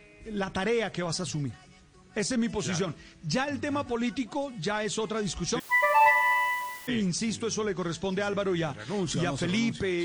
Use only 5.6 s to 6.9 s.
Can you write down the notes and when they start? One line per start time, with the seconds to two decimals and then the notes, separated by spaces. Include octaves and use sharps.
5.71 B5
5.83 D5
5.94 A5
6.06 B5